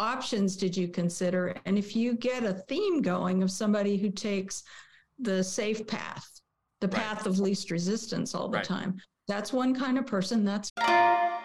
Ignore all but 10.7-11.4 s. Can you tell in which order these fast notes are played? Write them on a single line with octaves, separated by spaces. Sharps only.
F5 A#5 D5 F4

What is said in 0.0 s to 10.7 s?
options did you consider? And if you get a theme going of somebody who takes the safe path, the Right. path of least resistance all the Right. time. That's one kind of person. That's